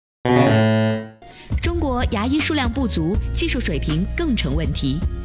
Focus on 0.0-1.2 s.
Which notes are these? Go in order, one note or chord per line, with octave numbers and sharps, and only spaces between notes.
B2
C#3
A2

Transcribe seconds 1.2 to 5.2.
中国牙医数量不足，技术水平更成问题。